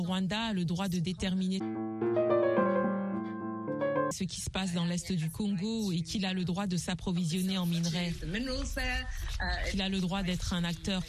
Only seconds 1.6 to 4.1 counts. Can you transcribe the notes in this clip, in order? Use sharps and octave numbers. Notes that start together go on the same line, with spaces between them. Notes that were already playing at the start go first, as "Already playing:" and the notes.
Already playing: A2
A2
A#2
D#5
A#2 D5
C#5
G3 C5
C#5
C5
G3
A2
A2
D3 C5
C#5
D3 C5